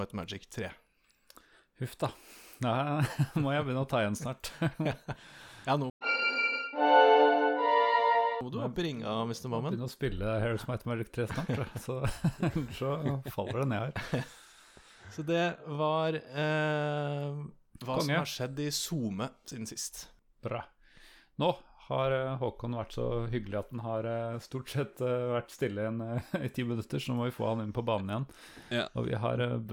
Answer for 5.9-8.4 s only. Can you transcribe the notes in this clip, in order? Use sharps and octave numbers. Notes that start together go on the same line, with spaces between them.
F6 D7
D4 A4 C5 F5 F#5 F#6
A#4 D5 F5 A#5 B5